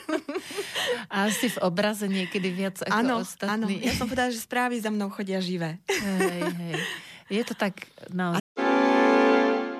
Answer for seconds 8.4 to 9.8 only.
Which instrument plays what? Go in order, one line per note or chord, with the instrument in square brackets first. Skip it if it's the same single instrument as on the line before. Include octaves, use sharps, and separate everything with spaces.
[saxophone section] A3 B3 C#4 F4 G4 A4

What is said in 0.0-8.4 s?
A si v obraze niekedy viac ako ano, ostatní. Áno, ja som povedala, že správy za mnou chodia živé. Hej, hej. Je to tak naozaj...